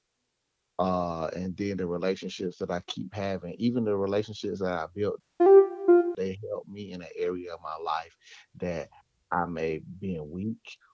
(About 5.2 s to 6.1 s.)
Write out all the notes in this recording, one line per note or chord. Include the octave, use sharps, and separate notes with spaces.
F4
G4
F4